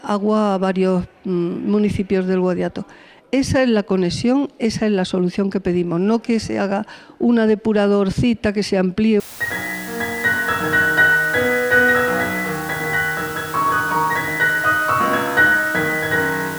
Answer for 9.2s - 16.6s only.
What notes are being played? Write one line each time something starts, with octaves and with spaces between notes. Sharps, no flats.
A#6
B1 G#6 B6
A#3
G#6 B6
F#1 F#6 A#6
E6 G#6
D#3 G#6
F#6 A#6
D#4 F#6 A#6
B3 G#6 B6
B3 F#6 A#6
A#6
E6 G#6
B1
G#6 B6
D#2
G#6 B6
D#2 B6
F#6 A#6
D#3 E6 G#6
E6 G#6
E1 C#6 E6
G#6
D#6 F#6
D#3 A#5 C#6
A#6
G#6 B6
D#4
F#6 A#6
D#4 D#6 F#6
C#6 E6
C#2
E6 G#6
D#4 F#6 A#6
D#3 G#6 B6
G#6
F#1 F#6 A#6